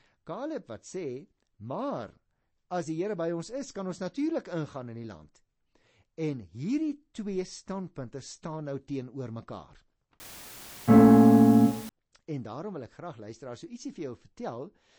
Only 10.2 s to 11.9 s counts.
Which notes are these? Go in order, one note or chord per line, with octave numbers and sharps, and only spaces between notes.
A#2 A3 C#4